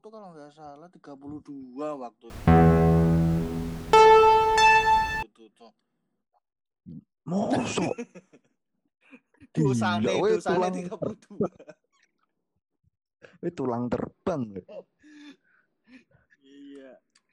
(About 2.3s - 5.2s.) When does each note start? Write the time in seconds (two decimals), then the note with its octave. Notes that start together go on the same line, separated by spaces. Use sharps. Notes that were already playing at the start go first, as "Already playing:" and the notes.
2.47 E2
3.93 A4
4.58 A5